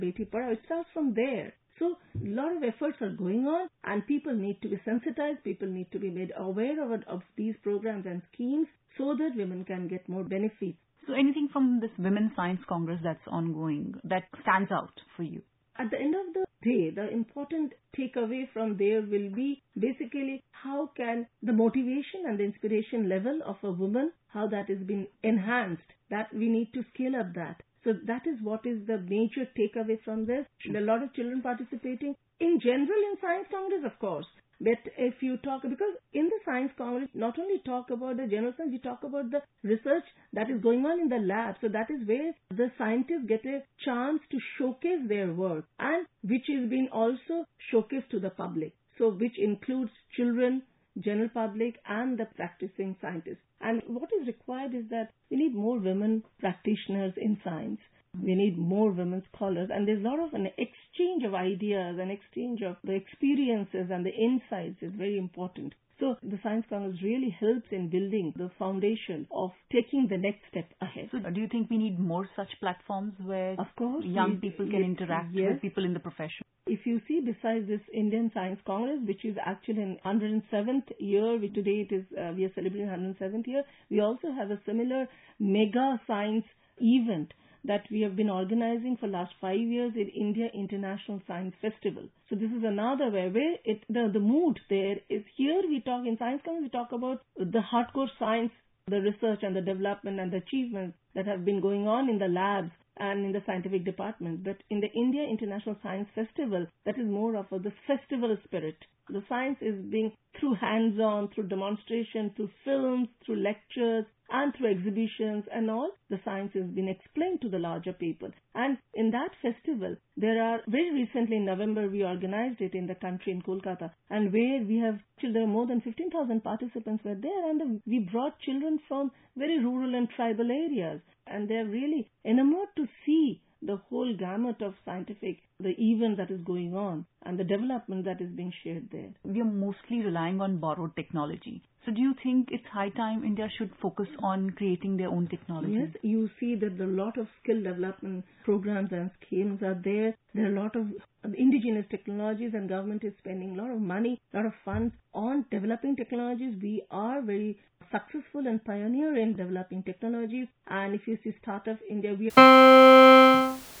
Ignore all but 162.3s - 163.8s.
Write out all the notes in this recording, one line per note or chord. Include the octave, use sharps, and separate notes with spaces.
C4 C5